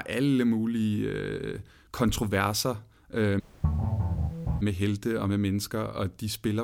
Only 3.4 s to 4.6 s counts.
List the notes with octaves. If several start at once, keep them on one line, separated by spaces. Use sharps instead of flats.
D#2 D3 F#3 A3
F#2 A2 C3
E2 G2 F3
D#2 G#2 C3
E3
A#1 D#2 C#3 E3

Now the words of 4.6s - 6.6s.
med helte og med mennesker, og de spiller